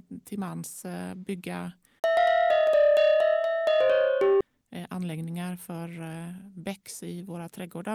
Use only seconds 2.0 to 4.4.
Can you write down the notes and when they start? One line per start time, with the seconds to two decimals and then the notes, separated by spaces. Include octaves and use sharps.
2.04 E5
2.17 F5
2.27 E5
2.50 D#5
2.67 D#5
2.73 D5
2.97 D#5
3.20 E5
3.44 E5
3.67 D#5
3.80 C5
3.90 C#5
4.21 G4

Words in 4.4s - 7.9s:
eh, anläggningar för bäcks i våra trädgårdar.